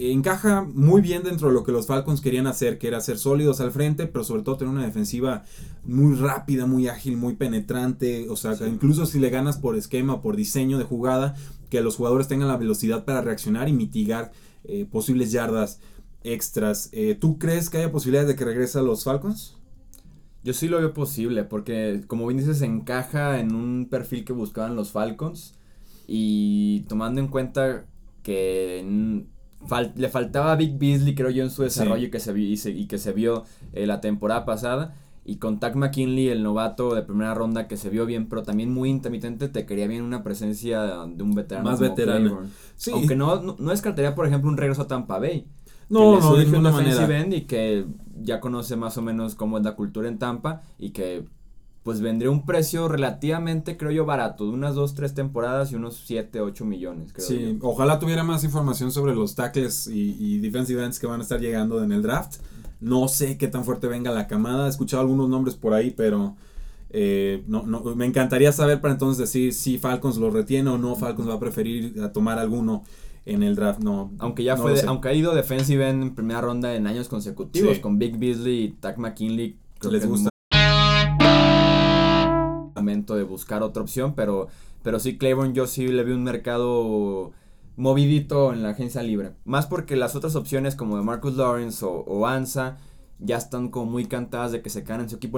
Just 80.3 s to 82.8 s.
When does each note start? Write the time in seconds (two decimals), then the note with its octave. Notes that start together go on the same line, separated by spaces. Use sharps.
80.53 G#1 D3 G#3 G#5
81.20 C2 D4 E4 E5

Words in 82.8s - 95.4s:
un momento de buscar otra opción, pero, pero sí Claiborne yo sí le vi un mercado movidito en la agencia libre. Más porque las otras opciones como de Marcus Lawrence o, o Ansa ya están como muy cantadas de que se caen en su equipo.